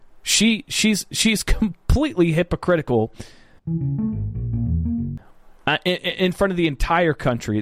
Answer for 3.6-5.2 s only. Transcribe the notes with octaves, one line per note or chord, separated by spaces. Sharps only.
E3
C#3
A3
G#1
A#1
A#2
E2
A#3
F#1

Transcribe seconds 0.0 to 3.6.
she she's she's completely hypocritical